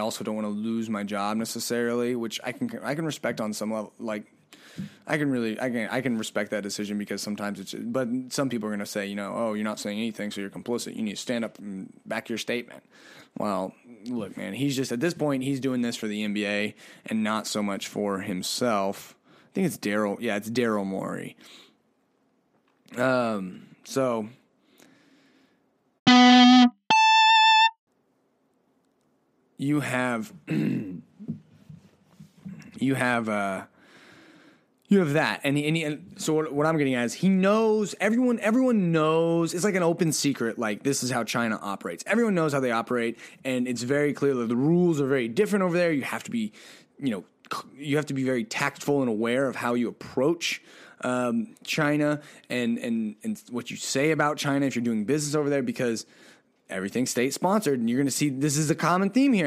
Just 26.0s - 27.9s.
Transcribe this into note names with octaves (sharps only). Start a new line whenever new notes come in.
B3
A5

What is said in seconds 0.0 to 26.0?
also don't want to lose my job necessarily, which I can I can respect on some level. Like, I can really I can I can respect that decision because sometimes it's. But some people are going to say, you know, oh, you're not saying anything, so you're complicit. You need to stand up and back your statement. Well, look, man, he's just at this point he's doing this for the NBA and not so much for himself. I think it's Daryl. Yeah, it's Daryl Morey. Um. So